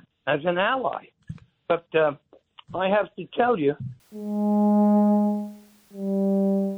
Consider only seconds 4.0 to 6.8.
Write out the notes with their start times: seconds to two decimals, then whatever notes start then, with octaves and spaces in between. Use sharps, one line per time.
4.14 G#3
5.94 G3